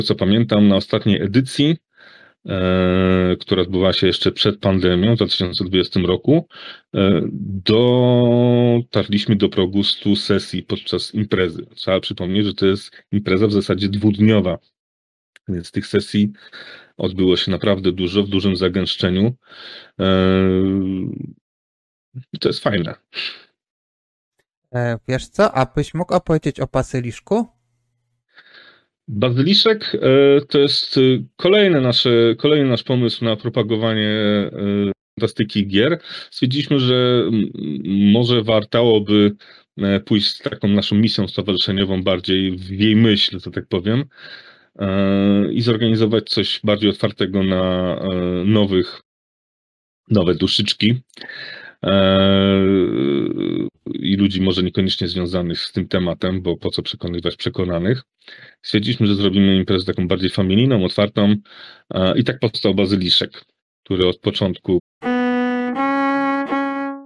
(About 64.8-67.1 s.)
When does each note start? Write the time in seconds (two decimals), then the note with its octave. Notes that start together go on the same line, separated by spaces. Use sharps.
65.03 B3
65.76 C#4
66.47 C#4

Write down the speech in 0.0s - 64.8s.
co pamiętam, na ostatniej edycji, która odbywała się jeszcze przed pandemią w 2020 roku, dotarliśmy do progu 100 sesji podczas imprezy. Trzeba przypomnieć, że to jest impreza w zasadzie dwudniowa, więc tych sesji Odbyło się naprawdę dużo, w dużym zagęszczeniu. Eee, I to jest fajne. E, wiesz co, a byś mógł opowiedzieć o bazyliszku? Bazyliszek e, to jest e, kolejny, nasze, kolejny nasz pomysł na propagowanie fantastyki gier. Stwierdziliśmy, że może wartałoby pójść z taką naszą misją stowarzyszeniową bardziej w jej myśl, że tak powiem, i zorganizować coś bardziej otwartego na e, nowych, nowe duszyczki e, i ludzi może niekoniecznie związanych z tym tematem, bo po co przekonywać przekonanych. Stwierdziliśmy, że zrobimy imprezę taką bardziej familijną, otwartą i tak powstał Bazyliszek, który od początku